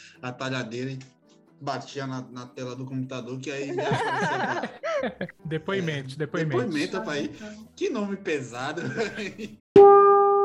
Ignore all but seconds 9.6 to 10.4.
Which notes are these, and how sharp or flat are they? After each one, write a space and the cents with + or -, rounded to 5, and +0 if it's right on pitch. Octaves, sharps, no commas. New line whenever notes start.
G4 +40